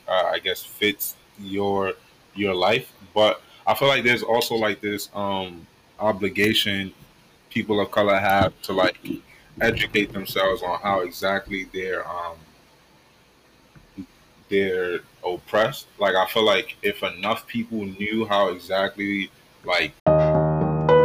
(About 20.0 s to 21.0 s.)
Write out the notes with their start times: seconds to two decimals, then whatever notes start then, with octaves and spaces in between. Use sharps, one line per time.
20.07 D#2 D#5
20.35 D#2
20.61 D#3
20.89 B4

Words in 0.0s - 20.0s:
uh, I guess fits your your life. But I feel like there's also like this um, obligation people of color have to like educate themselves on how exactly they're um, they're oppressed. Like I feel like if enough people knew how exactly like